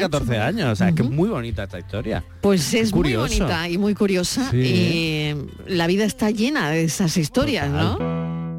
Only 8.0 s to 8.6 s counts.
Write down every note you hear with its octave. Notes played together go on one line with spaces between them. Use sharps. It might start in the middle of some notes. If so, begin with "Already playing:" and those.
Already playing: E2 E3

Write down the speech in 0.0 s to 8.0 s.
14 años. O sea, es que es muy bonita esta historia. Pues es muy bonita y muy curiosa Sí. y la vida está llena de esas historias, ¿no?